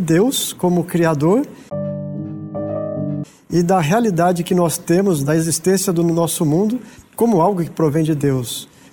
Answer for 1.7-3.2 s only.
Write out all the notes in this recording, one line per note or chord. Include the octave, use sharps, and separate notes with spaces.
G2 D3 D5
G#2 D#3
G#2 D#3 D5
D#5
D5
G2 D3